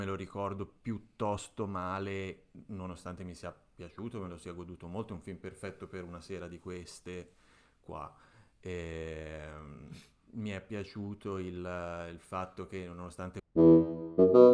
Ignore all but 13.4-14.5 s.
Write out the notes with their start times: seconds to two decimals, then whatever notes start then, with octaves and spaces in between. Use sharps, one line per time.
13.57 E2
14.18 F#2
14.34 B2